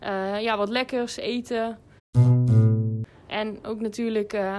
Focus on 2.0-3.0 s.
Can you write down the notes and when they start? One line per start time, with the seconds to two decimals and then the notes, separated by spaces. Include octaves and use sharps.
2.15 B2
2.48 A2